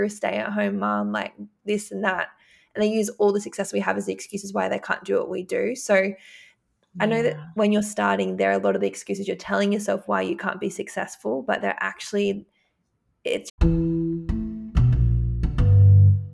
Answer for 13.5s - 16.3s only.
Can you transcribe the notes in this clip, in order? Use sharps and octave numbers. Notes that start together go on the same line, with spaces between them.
E3 E4
A3
D#2 B2
A#1
D3
G2 D3